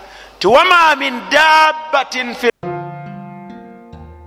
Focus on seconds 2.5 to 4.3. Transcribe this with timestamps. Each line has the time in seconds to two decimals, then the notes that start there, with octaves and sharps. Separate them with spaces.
2.63 D3 F3 F4
3.06 G3
3.50 A#3
3.92 D#2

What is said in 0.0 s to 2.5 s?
ti wama min dabbatin fi